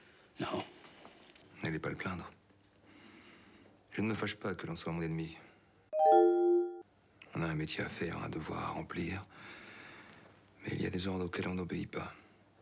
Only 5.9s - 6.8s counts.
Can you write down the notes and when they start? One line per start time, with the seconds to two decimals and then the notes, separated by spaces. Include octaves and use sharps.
5.93 D#5
5.99 G5
6.06 A4
6.12 F4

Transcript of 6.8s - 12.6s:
On a un métier à faire, un devoir à remplir. Mais il y a des ordres auxquels on n'obéit pas.